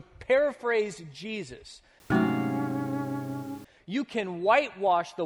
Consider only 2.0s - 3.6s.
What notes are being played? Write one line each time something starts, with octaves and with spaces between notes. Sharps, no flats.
G#2 C3 F#3 A3 C#4 F#4 F5